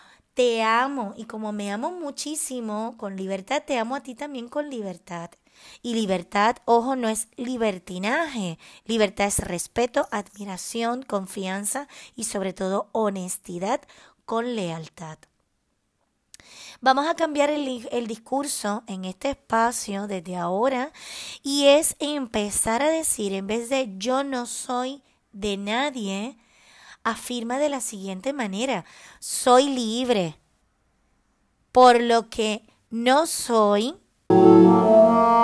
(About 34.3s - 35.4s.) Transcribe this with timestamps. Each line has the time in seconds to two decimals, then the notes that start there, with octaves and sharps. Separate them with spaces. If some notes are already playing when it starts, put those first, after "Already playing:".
Already playing: A2 F#3
34.42 A4
34.61 A#3
34.79 A3
34.98 A#3